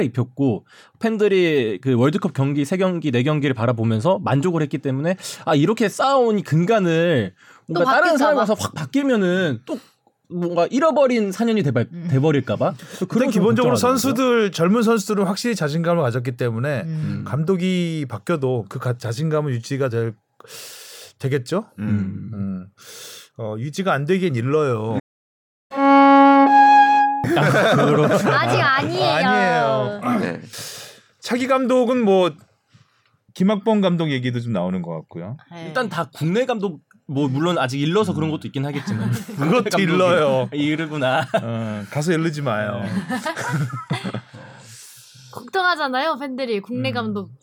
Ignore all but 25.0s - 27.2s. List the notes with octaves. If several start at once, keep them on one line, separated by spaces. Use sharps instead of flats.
C#4
G#5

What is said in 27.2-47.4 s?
아직 아니에요. 아니에요. 네. 차기 감독은 뭐 김학범 감독 얘기도 좀 나오는 것 같고요. 네. 일단 다 국내 감독 뭐 물론 아직 일러서 그런 것도 있긴 하겠지만 그것도 일러요. 이르구나. 어, 가서 일르지 마요. 걱정하잖아요 팬들이 국내 감독 음.